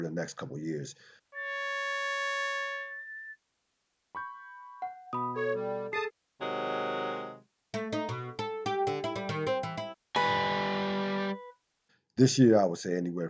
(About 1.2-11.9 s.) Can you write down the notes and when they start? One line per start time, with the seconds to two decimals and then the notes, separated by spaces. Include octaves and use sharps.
1.35 C#5 A6
4.15 B5 C#6 G6
4.82 F#5
5.13 B2 B5 D#6
5.36 A4 C#5
5.54 G3
5.93 G#4 A4 A5 D#6 C7
6.41 C3 D#3 F#3 G#3
7.74 A3
7.93 D#4
8.09 B2
8.39 A4
8.66 G4
8.87 D3
9.04 E4
9.16 G3
9.29 D#3
9.47 C4
9.63 E3
9.77 E4
10.16 G3 B4 G#5